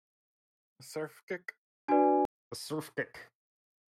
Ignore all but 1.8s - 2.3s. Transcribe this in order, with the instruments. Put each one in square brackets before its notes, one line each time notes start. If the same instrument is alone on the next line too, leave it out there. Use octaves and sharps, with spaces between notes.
[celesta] D4 F#4 B4 D5 G#5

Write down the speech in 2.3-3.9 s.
A surf kick.